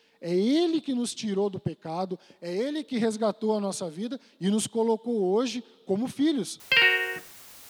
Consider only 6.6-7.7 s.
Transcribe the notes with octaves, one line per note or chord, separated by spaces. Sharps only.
F#4 A#4 C5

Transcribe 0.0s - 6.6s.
É Ele que nos tirou do pecado, é Ele que resgatou a nossa vida e nos colocou hoje como filhos.